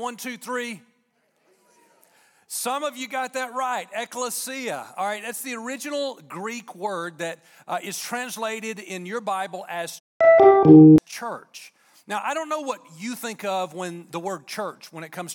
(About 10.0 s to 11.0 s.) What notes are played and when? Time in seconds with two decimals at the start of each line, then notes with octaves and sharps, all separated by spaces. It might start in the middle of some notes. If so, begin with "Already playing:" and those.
10.21 E5
10.40 G4
10.65 D#3